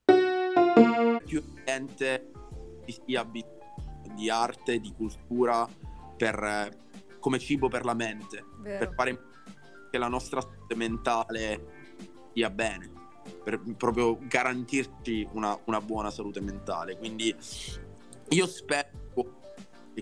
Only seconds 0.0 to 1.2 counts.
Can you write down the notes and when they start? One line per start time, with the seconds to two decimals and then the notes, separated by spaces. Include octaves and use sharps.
0.09 F#4
0.56 F4
0.77 A#3